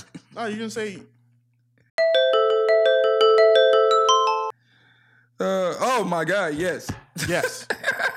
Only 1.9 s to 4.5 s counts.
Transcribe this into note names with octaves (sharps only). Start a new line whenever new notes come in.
E5
C5
A4
A4
E5
C5
A4
A4
E5
C5
A4
E6
C6
A5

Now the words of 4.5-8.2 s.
uh, oh my God, yes. yes.